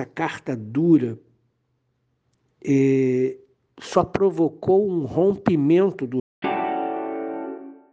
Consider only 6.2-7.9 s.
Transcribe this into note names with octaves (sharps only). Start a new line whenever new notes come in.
C#4 E4 F#4 G4 A4 D5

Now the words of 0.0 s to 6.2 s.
carta dura, é, só provocou um rompimento do